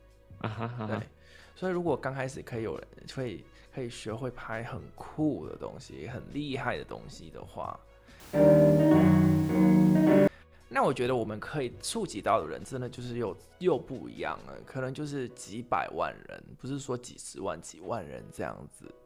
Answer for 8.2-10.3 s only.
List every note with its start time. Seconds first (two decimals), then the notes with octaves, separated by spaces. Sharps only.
8.33 D#2 D#3 G3 D4
8.79 D#4
8.91 F#2 D#3 F#3 F#4
9.49 D#2 D#3 F#3
9.95 D#4
10.07 D3 G3 F#4